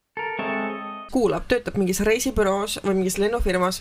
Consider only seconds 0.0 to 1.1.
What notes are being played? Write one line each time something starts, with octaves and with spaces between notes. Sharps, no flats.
A4 A#4
G#3 C4 A4 C#5 E5
D#5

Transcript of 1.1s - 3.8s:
kuulab, töötab mingis reisibüroos või mingis lennufirmas